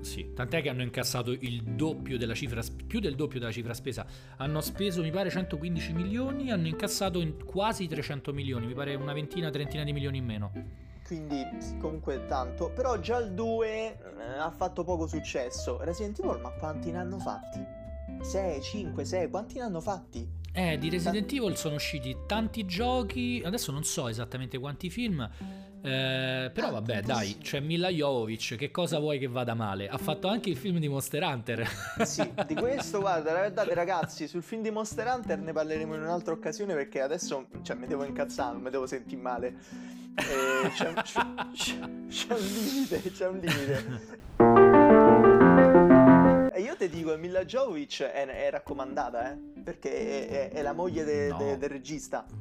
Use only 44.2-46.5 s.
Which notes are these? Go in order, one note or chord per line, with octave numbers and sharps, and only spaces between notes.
A#2
G4
D4
A3
A#2
G4
F2
C4
F3
C3
F2
C4